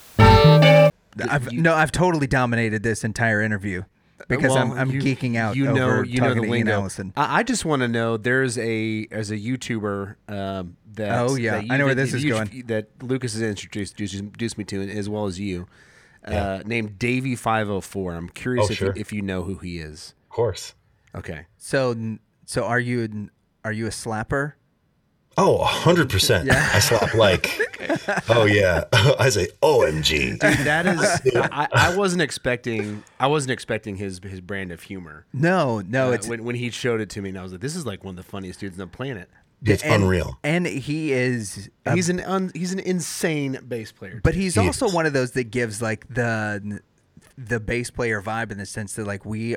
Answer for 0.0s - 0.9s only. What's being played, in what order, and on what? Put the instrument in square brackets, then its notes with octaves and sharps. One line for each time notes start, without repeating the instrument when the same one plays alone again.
[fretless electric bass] F#1 A2 [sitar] G3 A4 D5
[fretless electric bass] D#3
[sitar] C4 D5